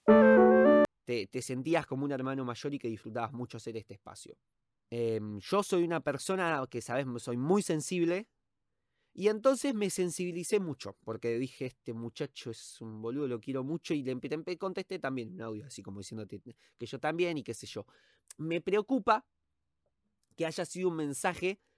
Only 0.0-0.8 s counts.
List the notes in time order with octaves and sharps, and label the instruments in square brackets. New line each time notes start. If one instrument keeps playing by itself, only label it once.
[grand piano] A3 [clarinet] D5
[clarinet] C5
[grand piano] F#4 [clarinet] B4
[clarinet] C5
[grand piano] D4 [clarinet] D5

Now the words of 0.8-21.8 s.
te, sentías como un hermano mayor y que disfrutabas mucho hacer este espacio. Em, yo soy una persona que, sabes, soy muy sensible. Y entonces me sensibilicé mucho, porque dije, este muchacho es un boludo, lo quiero mucho, y le contesté también un audio, así como diciéndote que yo también y qué sé yo. Me preocupa que haya sido un mensaje